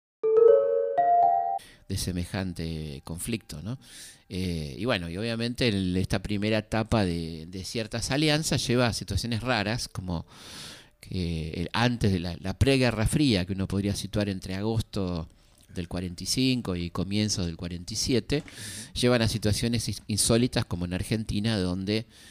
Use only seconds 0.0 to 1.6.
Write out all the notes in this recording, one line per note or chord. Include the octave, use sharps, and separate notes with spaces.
A4
A#4
C#5
F5
G5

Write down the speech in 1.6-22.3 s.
de semejante conflicto, ¿no? Eh, y bueno, y obviamente el- esta primera etapa de, de ciertas alianzas lleva a situaciones raras, como que el- antes de la, la preguerra fría, que uno podría situar entre agosto del 45 y comienzos del 47, llevan a situaciones ins- insólitas como en Argentina, donde